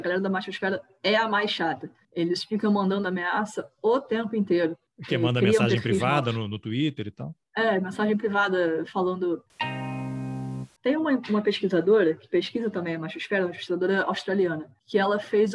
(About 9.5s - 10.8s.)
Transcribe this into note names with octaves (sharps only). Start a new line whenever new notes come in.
C2 C3 C4 D#4 A#5